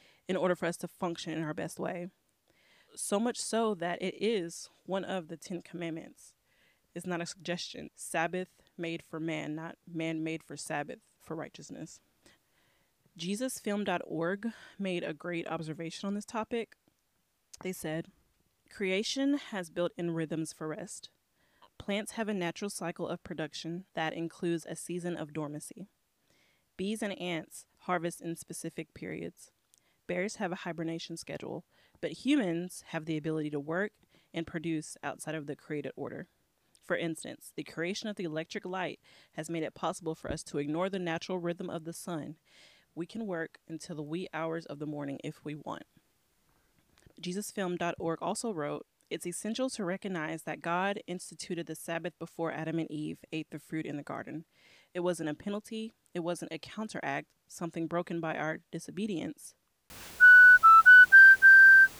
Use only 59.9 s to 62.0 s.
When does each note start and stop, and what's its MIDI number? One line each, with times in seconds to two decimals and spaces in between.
60.21 60.56 90
60.63 60.80 88
60.86 61.03 90
61.12 61.33 91
61.43 61.84 91